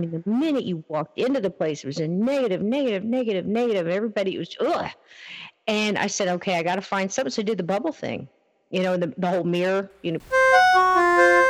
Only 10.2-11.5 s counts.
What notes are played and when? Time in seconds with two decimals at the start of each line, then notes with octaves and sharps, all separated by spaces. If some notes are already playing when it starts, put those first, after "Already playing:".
10.32 C5
10.53 F#5
10.75 F#4
10.96 F4
11.18 C5